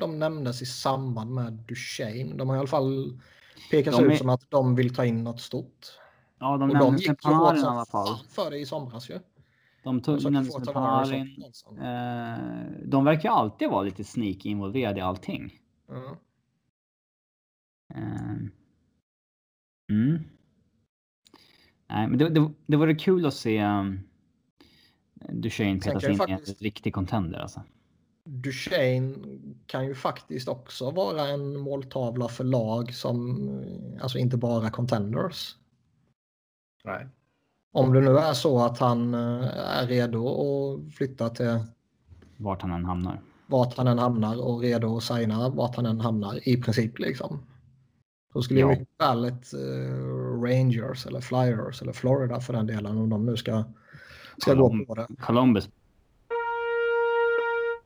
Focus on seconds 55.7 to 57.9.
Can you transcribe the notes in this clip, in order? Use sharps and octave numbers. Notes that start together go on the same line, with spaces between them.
A#4
A#4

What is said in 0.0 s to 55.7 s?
de nämndes i samband med Duchene. De har i alla fall pekats är- ut som att de vill ta in något stort. Ja, de Och de nämndes med Panarin i alla fall. för det i somras ju. De tog, nämndes med Panarin. Eh, de verkar alltid vara lite sneaky involverade i allting. Ja. Eh, Mm. Nej, men det, det, det vore kul att se um, Duchene petas in i en riktig contender alltså. Duchene kan ju faktiskt också vara en måltavla för lag som, alltså inte bara contenders. Nej. Om det nu är så att han eh, är redo att flytta till Vart han än hamnar. vart han än hamnar och redo att signa vart han än hamnar i princip liksom. Så skulle Ja. ju mycket väl ett eh, Rangers eller Flyers eller Florida för den delen om de nu ska, ska Colum- gå på det. Columbus